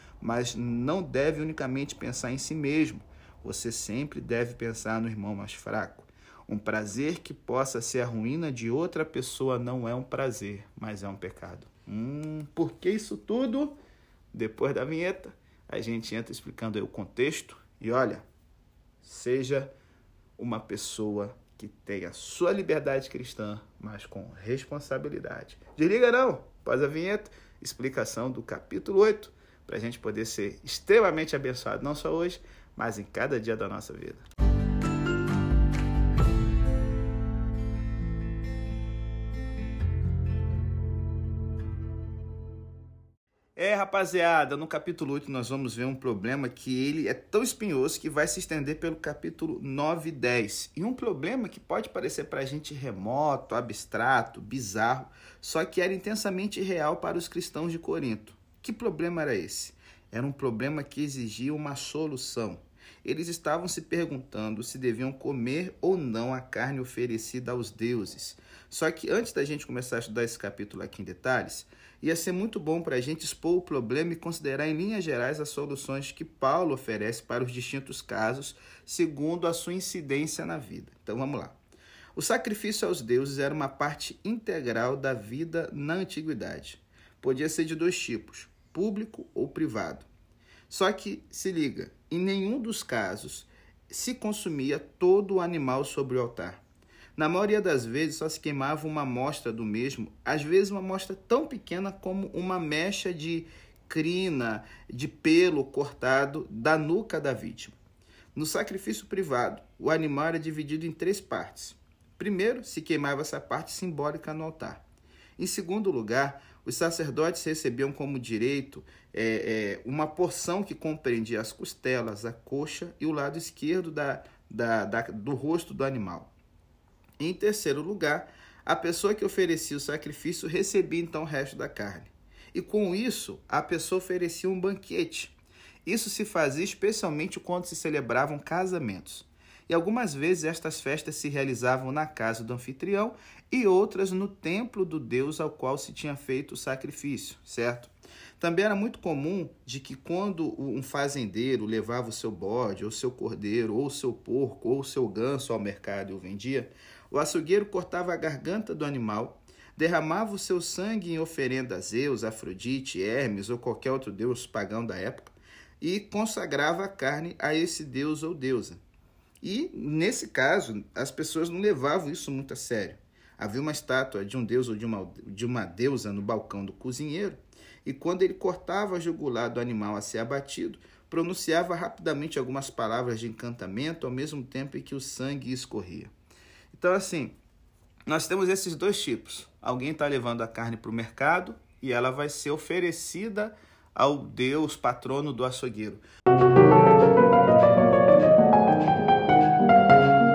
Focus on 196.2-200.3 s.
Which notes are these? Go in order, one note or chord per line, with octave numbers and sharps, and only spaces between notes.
C3 F#4
F#4
D#3 F#3 G4
A4
C#3 A4
A#4
F#3 A#3 B4
F5
A#2 D#5
D5
F#3 A#3 C#5
C#5
D#3 D5
D#5
F#3 A3 F#5
G#5
D#3 G5
G5
G#3
G5
D#3 F#5
G3 A#3
F5
C#3 F5
A#3